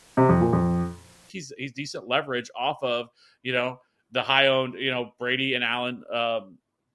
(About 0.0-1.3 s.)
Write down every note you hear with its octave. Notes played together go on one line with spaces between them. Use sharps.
C3
F2
A#2
F2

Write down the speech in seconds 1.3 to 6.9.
he's he's decent leverage off of you know the high owned you know Brady and Allen. Um,